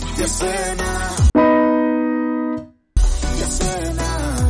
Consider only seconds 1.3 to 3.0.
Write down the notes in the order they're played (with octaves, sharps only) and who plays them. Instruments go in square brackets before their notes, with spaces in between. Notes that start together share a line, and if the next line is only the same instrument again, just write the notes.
[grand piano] B3 D#4 D#5 B5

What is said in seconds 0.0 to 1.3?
Για σένα,